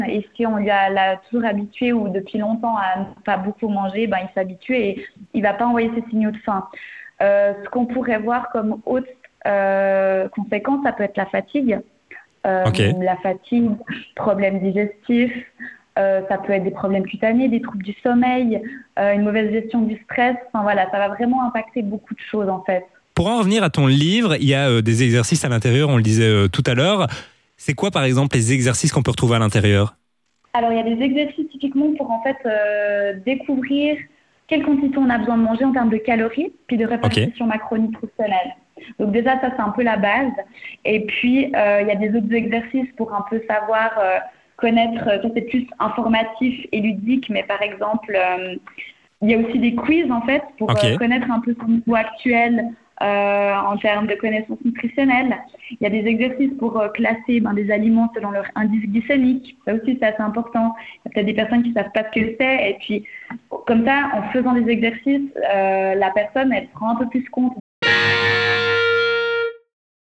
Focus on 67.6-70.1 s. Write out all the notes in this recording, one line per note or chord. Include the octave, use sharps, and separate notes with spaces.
A#4 G#5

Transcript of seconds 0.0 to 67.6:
Et si on lui a l'a toujours habitué ou depuis longtemps à ne pas beaucoup manger, ben, il s'habitue et il va pas envoyer ses signaux de faim. Euh, ce qu'on pourrait voir comme autre euh, conséquence, ça peut être la fatigue. La fatigue, problèmes digestifs, euh, ça peut être des problèmes cutanés, des troubles du sommeil, euh, une mauvaise gestion du stress. Enfin voilà, ça va vraiment impacter beaucoup de choses en fait. Pour en revenir à ton livre, il y a euh, des exercices à l'intérieur, on le disait tout à l'heure. C'est quoi par exemple les exercices qu'on peut retrouver à l'intérieur? Alors il y a des exercices typiquement pour en fait découvrir quelle quantité on a besoin de manger en termes de calories, puis de répartition macronutritionnelle. Donc déjà ça c'est un peu la base. Et puis il y a des autres exercices pour un peu savoir connaître, ça c'est plus informatif et ludique, mais par exemple euh, il y a aussi des quiz en fait pour euh, connaître un peu son niveau actuel euh, en termes de connaissances nutritionnelles. Il y a des exercices pour euh, classer ben, des aliments selon leur indice glycémique. Ça aussi, c'est assez important. Il y a peut-être des personnes qui ne savent pas ce que c'est. Et puis, comme ça, en faisant des exercices, euh, la personne, elle prend un peu plus compte